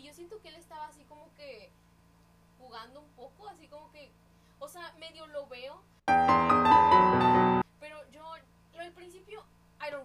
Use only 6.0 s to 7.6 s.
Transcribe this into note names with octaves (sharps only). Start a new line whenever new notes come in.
E2 G5
E2 C6
E2 D#6
A5
E2 B5
F#3 B5
B2
A5
F#3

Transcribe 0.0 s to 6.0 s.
yo siento que él estaba así como que jugando un poco, así como que. O sea, medio lo veo.